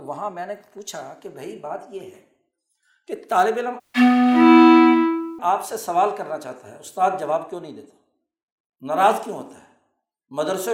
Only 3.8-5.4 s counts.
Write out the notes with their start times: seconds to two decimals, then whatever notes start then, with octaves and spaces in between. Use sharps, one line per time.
3.96 B3
4.35 E4